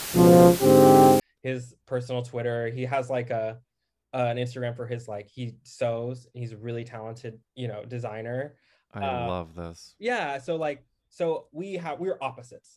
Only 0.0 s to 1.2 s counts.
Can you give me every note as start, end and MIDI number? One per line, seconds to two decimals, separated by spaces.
0.15 0.48 37
0.15 0.48 47
0.15 0.48 53
0.63 1.18 44
0.63 1.18 50
0.63 1.18 60
0.63 1.18 67